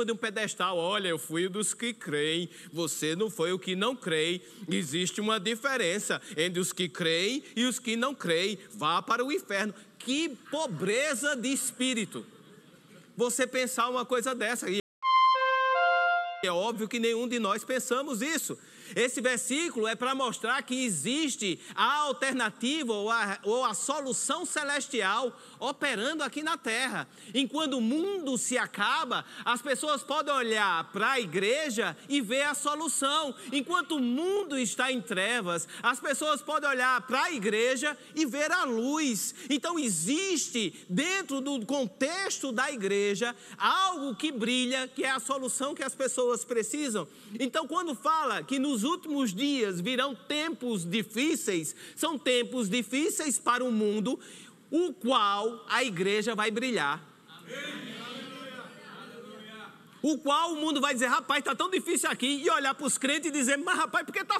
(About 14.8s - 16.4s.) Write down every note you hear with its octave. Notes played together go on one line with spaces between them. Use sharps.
C6
C5
F5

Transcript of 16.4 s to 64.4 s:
é óbvio que nenhum de nós pensamos isso. Esse versículo é para mostrar que existe a alternativa ou a, ou a solução celestial operando aqui na terra. Enquanto o mundo se acaba, as pessoas podem olhar para a igreja e ver a solução. Enquanto o mundo está em trevas, as pessoas podem olhar para a igreja e ver a luz. Então existe dentro do contexto da igreja algo que brilha, que é a solução que as pessoas precisam. Então quando fala que nos últimos dias virão tempos difíceis, são tempos difíceis para o mundo, o qual a igreja vai brilhar. O qual o mundo vai dizer, rapaz, está tão difícil aqui, e olhar para os crentes e dizer, mas rapaz, por que está